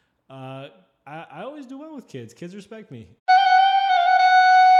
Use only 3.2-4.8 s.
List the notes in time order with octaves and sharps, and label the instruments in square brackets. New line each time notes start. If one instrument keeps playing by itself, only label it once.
[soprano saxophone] F#5
G5
F#5
G5
F#5
F5
F#5
F#5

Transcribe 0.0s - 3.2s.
uh, I, I always do well with kids kids respect me.